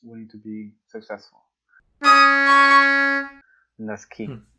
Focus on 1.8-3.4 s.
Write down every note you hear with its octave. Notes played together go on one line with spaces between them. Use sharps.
C#4 D#6
C#6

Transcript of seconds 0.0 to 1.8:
We need to be successful,